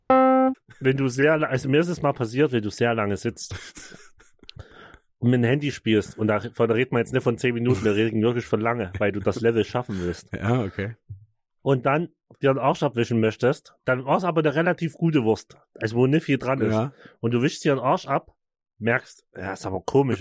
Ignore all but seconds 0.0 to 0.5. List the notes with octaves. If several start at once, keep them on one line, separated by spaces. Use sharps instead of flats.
C4